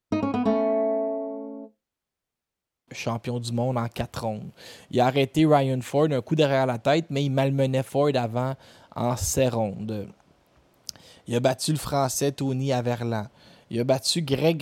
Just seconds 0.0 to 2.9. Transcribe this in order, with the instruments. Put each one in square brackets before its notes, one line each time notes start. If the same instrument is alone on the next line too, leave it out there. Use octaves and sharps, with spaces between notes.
[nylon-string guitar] D#4
C#4
B3
A3 C#4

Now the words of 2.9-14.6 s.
champion du monde, en quatre rondes. Il a arrêté Ryan Ford, un coup derrière la tête, mais il malmenait Ford avant en 7 rondes. Il a battu le français Tony Averland. Il a battu Greg